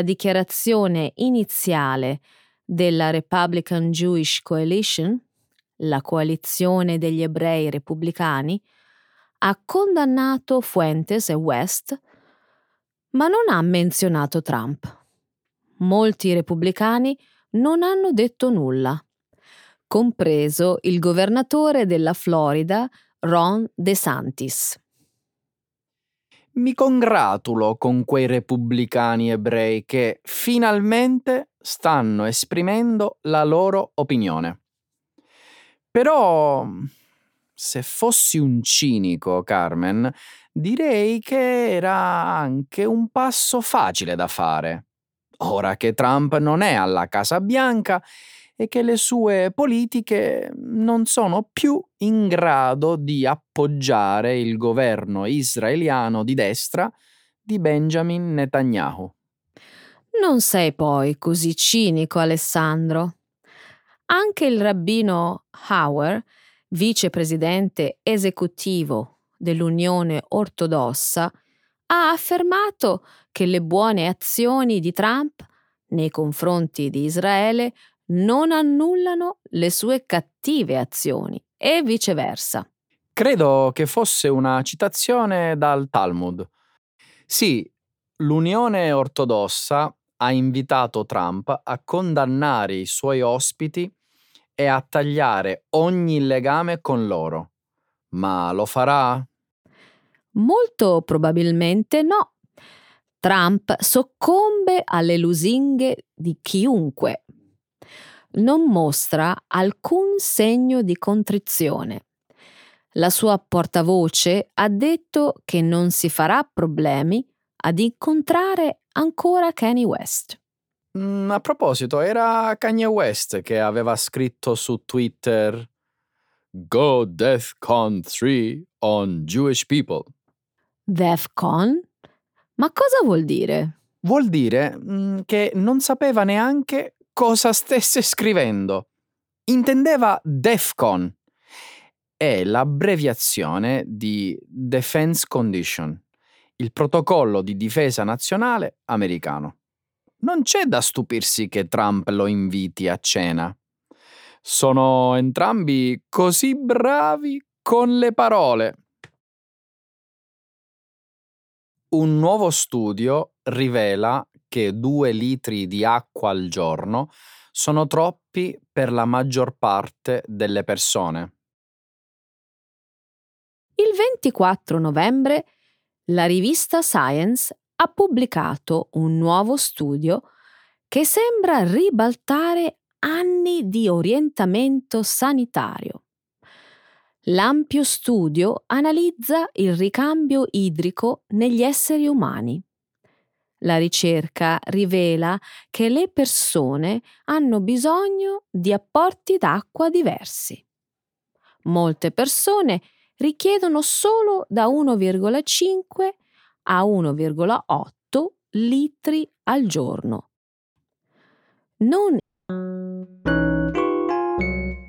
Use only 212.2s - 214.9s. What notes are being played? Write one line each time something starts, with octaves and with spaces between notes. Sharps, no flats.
F#3
B1 E3 C#4 D#4 C#5 F#6
D#4 F4 G4 B4 C#6
F4 G#5
C2 F#3 C#7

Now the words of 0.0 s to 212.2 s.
dichiarazione iniziale della Republican Jewish Coalition, la coalizione degli ebrei repubblicani, ha condannato Fuentes e West, ma non ha menzionato Trump. Molti repubblicani non hanno detto nulla, compreso il governatore della Florida, Ron DeSantis. Mi congratulo con quei repubblicani ebrei che finalmente stanno esprimendo la loro opinione. Però se fossi un cinico, Carmen, direi che era anche un passo facile da fare. ora che Trump non è alla Casa Bianca e che le sue politiche non sono più in grado di appoggiare il governo israeliano di destra di Benjamin Netanyahu. Non sei poi così cinico, Alessandro. Anche il rabbino Hauer, vicepresidente esecutivo dell'Unione Ortodossa, ha affermato che le buone azioni di Trump nei confronti di Israele non annullano le sue cattive azioni e viceversa. Credo che fosse una citazione dal Talmud. Sì, l'Unione Ortodossa ha invitato Trump a condannare i suoi ospiti e a tagliare ogni legame con loro. Ma lo farà? Molto probabilmente no. Trump soccombe alle lusinghe di chiunque. Non mostra alcun segno di contrizione. La sua portavoce ha detto che non si farà problemi ad incontrare ancora Kanye West. Mm, a proposito, era Kanye West che aveva scritto su Twitter Go DEFCON 3 on Jewish people. DEFCON? Ma cosa vuol dire? Vuol dire mm, che non sapeva neanche cosa stesse scrivendo. Intendeva DEFCON. È l'abbreviazione di Defense Condition il protocollo di difesa nazionale americano. Non c'è da stupirsi che Trump lo inviti a cena. Sono entrambi così bravi con le parole. Un nuovo studio rivela che due litri di acqua al giorno sono troppi per la maggior parte delle persone. Il 24 novembre la rivista Science ha pubblicato un nuovo studio che sembra ribaltare anni di orientamento sanitario. L'ampio studio analizza il ricambio idrico negli esseri umani. La ricerca rivela che le persone hanno bisogno di apporti d'acqua diversi. Molte persone richiedono solo da 1,5 a 1,8 litri al giorno. Non